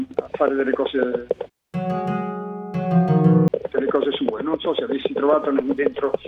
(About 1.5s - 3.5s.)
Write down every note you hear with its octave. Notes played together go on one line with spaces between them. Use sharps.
F#3
G#3
G#3
F#3
F3
D#3
B2